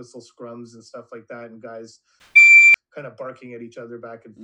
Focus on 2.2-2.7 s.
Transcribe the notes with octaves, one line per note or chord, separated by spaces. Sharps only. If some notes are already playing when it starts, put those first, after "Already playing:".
D7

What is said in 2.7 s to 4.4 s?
kind of barking at each other back and mm.